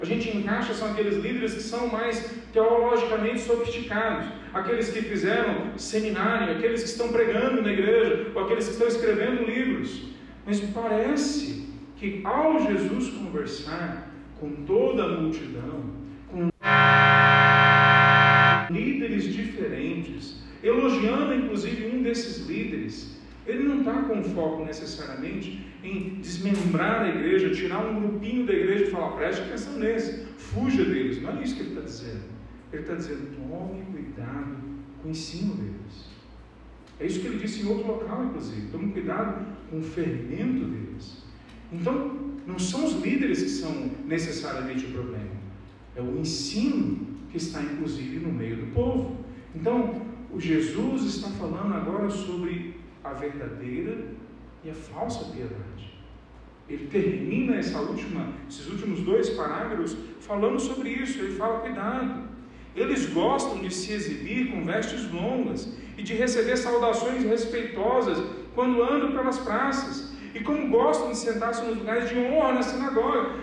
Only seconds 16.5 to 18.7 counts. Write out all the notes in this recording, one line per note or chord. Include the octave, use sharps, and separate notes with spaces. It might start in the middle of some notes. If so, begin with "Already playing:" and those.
A2 C#3 G3 F4